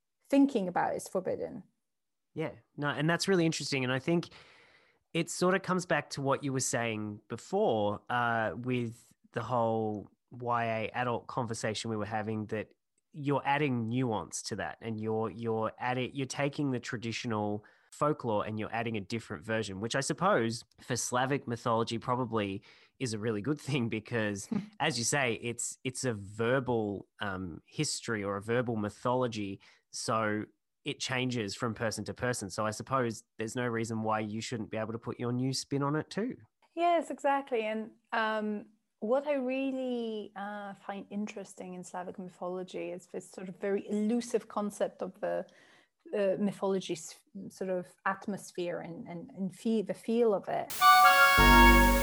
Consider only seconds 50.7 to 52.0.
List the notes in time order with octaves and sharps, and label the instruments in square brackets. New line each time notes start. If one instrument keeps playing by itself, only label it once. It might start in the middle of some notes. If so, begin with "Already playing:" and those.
[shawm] F#5 [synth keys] D6
[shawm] C#5 [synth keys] F6
[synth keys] G1 A#5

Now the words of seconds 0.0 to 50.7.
thinking about is forbidden. Yeah no and that's really interesting and i think it sort of comes back to what you were saying before uh, with the whole YA adult conversation we were having that you're adding nuance to that and you're you're at it you're taking the traditional folklore and you're adding a different version which i suppose for slavic mythology probably is a really good thing because as you say it's it's a verbal um, history or a verbal mythology so it changes from person to person. So I suppose there's no reason why you shouldn't be able to put your new spin on it too. Yes, exactly. And um, what I really uh, find interesting in Slavic mythology is this sort of very elusive concept of the uh, mythology sort of atmosphere and, and, and feel, the feel of it.